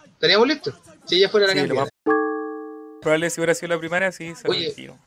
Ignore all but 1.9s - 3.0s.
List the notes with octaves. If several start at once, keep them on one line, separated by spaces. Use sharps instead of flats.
D#4 A4 G5 C#6 D6 G#6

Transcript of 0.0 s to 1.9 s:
Estaríamos listos. Si ella fuera la Sí, lo más candidata.